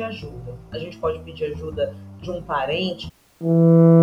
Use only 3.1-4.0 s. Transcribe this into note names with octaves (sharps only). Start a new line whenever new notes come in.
E3